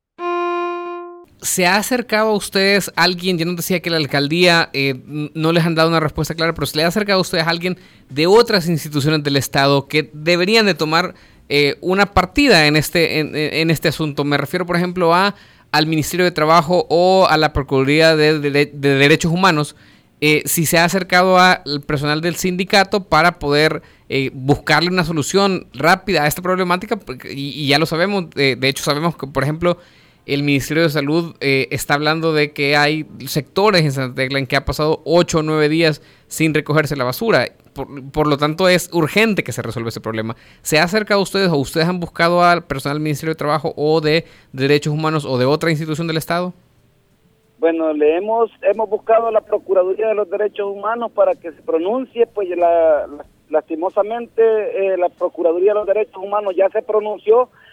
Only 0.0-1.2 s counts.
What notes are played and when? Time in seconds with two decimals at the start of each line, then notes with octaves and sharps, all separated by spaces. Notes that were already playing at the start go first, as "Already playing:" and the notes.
0.20 F4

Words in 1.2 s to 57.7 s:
¿Se ha acercado a ustedes alguien? Yo no decía que la alcaldía no les han dado una respuesta clara, pero ¿se le ha acercado a ustedes alguien de otras instituciones del Estado que deberían de tomar eh, una partida en este, en, este asunto. Me refiero, por ejemplo, a al Ministerio de Trabajo o a la Procuraduría de, Derechos Humanos, eh, si se ha acercado al personal del sindicato para poder eh, buscarle una solución rápida a esta problemática, y, ya lo sabemos, de hecho sabemos que, por ejemplo, el Ministerio de Salud está hablando de que hay sectores en Santa Tecla en que ha pasado 8 o 9 días sin recogerse la basura por, lo tanto, es urgente que se resuelva ese problema. ¿Se ha acercado a ustedes o ustedes han buscado al personal del Ministerio de Trabajo o de Derechos Humanos o de otra institución del Estado? Bueno, le hemos hemos buscado a la Procuraduría de los Derechos Humanos para que se pronuncie, pues la, lastimosamente eh, la Procuraduría de los Derechos Humanos ya se pronunció.